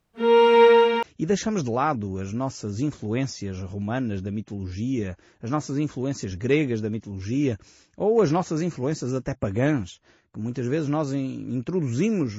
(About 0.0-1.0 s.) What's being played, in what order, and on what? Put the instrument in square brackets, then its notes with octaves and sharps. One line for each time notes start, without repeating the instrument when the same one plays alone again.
[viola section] A#3 A#4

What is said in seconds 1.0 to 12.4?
e deixamos de lado as nossas influências romanas da mitologia, as nossas influências gregas da mitologia, ou as nossas influências até pagãs, que muitas vezes nós introduzimos